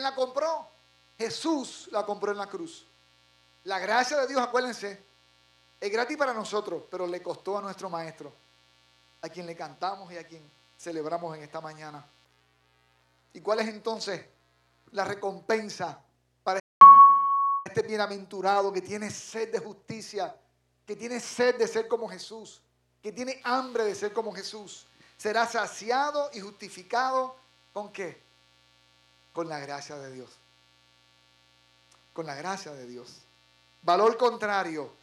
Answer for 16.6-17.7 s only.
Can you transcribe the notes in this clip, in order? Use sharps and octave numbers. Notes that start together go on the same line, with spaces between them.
C#6